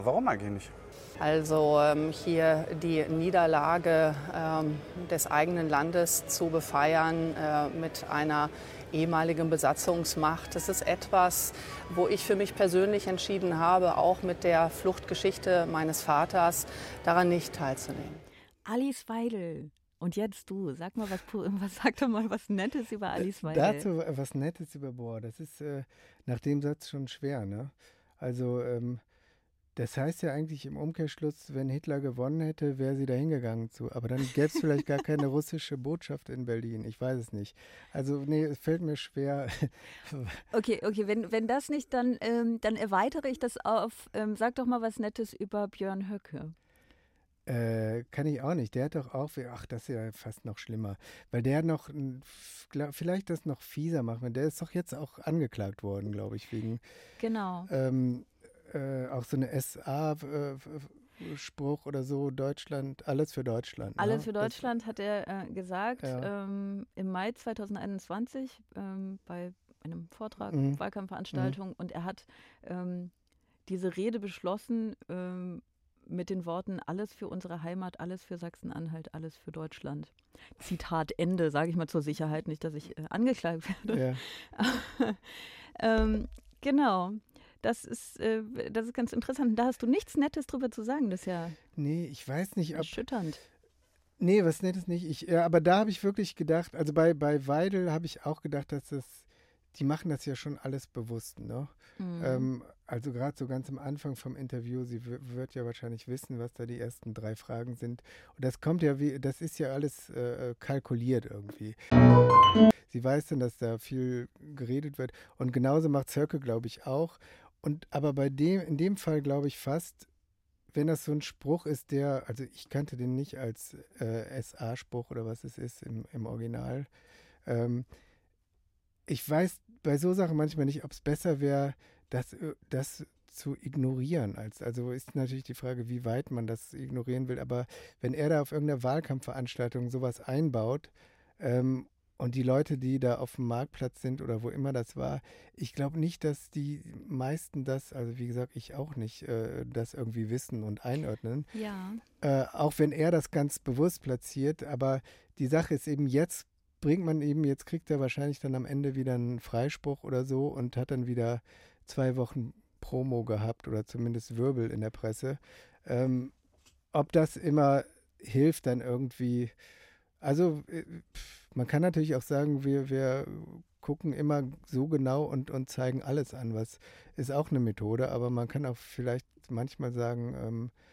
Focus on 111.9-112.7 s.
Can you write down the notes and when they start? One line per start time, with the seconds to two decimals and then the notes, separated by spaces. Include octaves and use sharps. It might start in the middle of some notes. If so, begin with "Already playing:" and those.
111.91 B1
112.10 B4
112.30 C6
112.43 F#7
112.55 A3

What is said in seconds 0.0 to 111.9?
Warum eigentlich nicht? Also ähm, hier die Niederlage ähm, des eigenen Landes zu befeiern äh, mit einer ehemaligen Besatzungsmacht. Das ist etwas, wo ich für mich persönlich entschieden habe, auch mit der Fluchtgeschichte meines Vaters daran nicht teilzunehmen. Alice Weidel. Und jetzt du, sag mal was, was sag doch mal was Nettes über Alice Weidel. Dazu was Nettes über Boah, das ist äh, nach dem Satz schon schwer, ne? Also ähm, das heißt ja eigentlich im Umkehrschluss, wenn Hitler gewonnen hätte, wäre sie da hingegangen zu. Aber dann gäbe es vielleicht gar keine russische Botschaft in Berlin. Ich weiß es nicht. Also, nee, es fällt mir schwer. okay, okay, wenn, wenn das nicht, dann, ähm, dann erweitere ich das auf. Ähm, sag doch mal was Nettes über Björn Höcke. Äh, kann ich auch nicht. Der hat doch auch, ach, das ist ja fast noch schlimmer, weil der noch, vielleicht das noch fieser machen. Der ist doch jetzt auch angeklagt worden, glaube ich, wegen. Genau. Ähm, äh, auch so eine SA-Spruch oder so, Deutschland, alles für Deutschland. Ne? Alles für Deutschland das, hat er äh, gesagt ja. ähm, im Mai 2021 ähm, bei einem Vortrag, mhm. Wahlkampfveranstaltung mhm. und er hat ähm, diese Rede beschlossen ähm, mit den Worten alles für unsere Heimat, alles für Sachsen-Anhalt, alles für Deutschland. Zitat Ende, sage ich mal zur Sicherheit, nicht, dass ich äh, angeklagt werde. Ja. ähm, genau. Das ist, äh, das ist ganz interessant. Da hast du nichts Nettes drüber zu sagen. Das ist ja. Nee, ich weiß nicht, ob. Erschütternd. Nee, was Nettes nicht. Ich, ja, aber da habe ich wirklich gedacht, also bei, bei Weidel habe ich auch gedacht, dass das, die machen das ja schon alles bewusst, ne? Mhm. Ähm, also gerade so ganz am Anfang vom Interview, sie wird ja wahrscheinlich wissen, was da die ersten drei Fragen sind. Und das kommt ja wie, das ist ja alles äh, kalkuliert irgendwie.